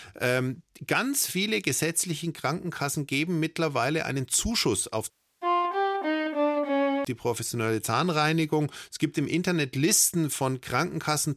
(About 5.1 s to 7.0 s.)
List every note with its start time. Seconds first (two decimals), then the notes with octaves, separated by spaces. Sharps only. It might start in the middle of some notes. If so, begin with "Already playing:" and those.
5.43 F4
5.74 G4
6.05 D#4
6.35 D4
6.66 C#4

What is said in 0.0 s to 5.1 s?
Ähm, ganz viele gesetzliche Krankenkassen geben mittlerweile einen Zuschuss auf